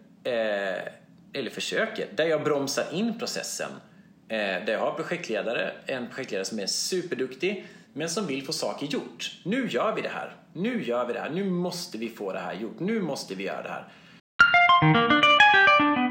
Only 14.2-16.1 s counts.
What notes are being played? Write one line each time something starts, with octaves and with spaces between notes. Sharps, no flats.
F6
F5
C6
D#3
A#3
D4
D5
G#5
G4
D5
D4
B3